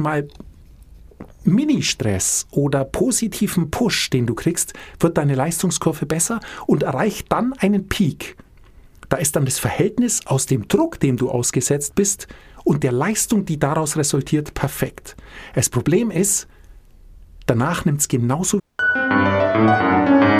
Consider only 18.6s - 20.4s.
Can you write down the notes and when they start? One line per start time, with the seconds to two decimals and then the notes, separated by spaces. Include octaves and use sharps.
18.79 F#6
18.95 C4
19.11 G2
19.26 D5
19.40 E5
19.55 A2
19.68 F#5
19.80 F#2
19.92 D4
20.06 C#4
20.22 G#2